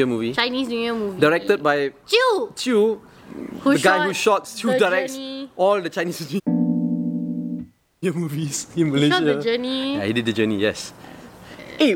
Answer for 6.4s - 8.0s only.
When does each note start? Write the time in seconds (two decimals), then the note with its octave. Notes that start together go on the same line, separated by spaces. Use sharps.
6.47 F3 A#3 B3 D4